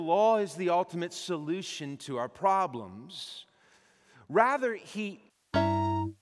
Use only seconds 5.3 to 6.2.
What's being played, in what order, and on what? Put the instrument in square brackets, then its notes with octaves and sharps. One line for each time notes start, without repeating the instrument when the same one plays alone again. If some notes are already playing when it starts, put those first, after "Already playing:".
[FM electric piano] G2 [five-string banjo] C#4 E5 [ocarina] E4 [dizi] A#5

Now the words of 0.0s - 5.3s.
law is the ultimate solution to our problems. Rather, he